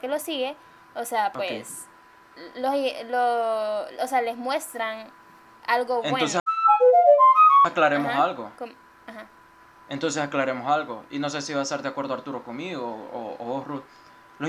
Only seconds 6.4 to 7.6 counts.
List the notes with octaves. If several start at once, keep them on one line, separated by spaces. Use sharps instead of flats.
E6
G#5
B4
F5
D5
C6
D#6
C#6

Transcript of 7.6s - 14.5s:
aclaremos Ajá, algo. com- ajá. Entonces aclaremos algo. Y no sé si va a estar de acuerdo Arturo conmigo o, o vos, Ruth. Los